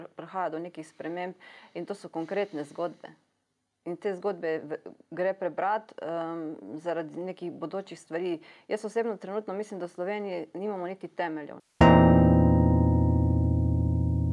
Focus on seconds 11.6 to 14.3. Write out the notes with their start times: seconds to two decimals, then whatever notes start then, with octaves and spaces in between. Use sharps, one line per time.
11.81 E2 A#2 E3 C4 D#4 A#5